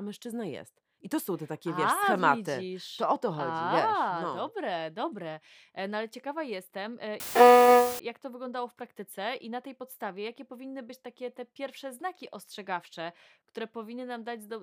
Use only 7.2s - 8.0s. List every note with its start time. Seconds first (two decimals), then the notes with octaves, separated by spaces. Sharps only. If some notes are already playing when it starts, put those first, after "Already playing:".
7.36 B3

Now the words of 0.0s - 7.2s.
a mężczyzna jest. I to są te takie, wiesz, A, schematy. widzisz. To o to chodzi, A, wiesz. No. dobre, dobre. E, No ale ciekawa jestem, e,